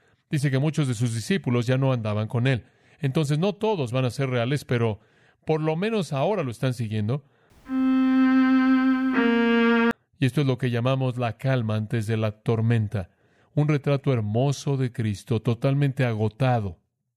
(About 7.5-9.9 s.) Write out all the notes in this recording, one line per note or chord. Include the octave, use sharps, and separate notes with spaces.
C4
A#3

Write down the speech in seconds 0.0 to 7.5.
dice que muchos de sus discípulos ya no andaban con él. Entonces no todos van a ser reales, pero por lo menos ahora lo están siguiendo,